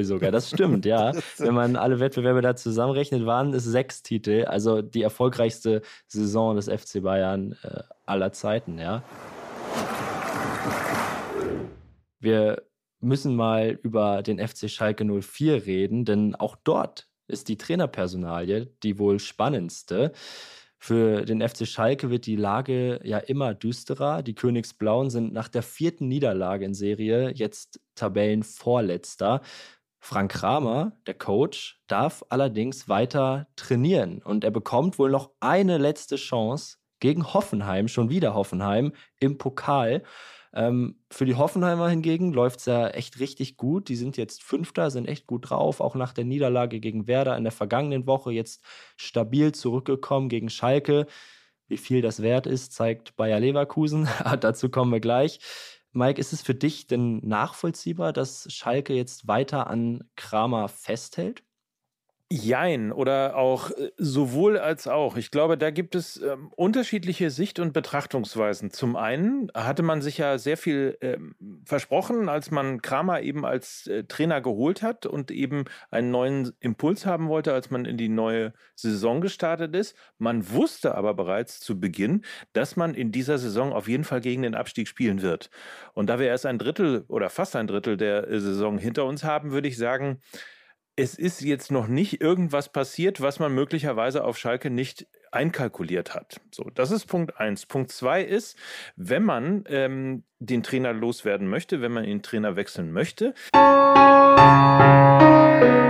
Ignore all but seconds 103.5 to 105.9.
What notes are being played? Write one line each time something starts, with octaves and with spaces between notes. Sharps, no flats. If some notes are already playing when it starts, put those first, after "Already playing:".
C#4 A5
C#4 G#5
C#3 A5
C#3
D#4
B3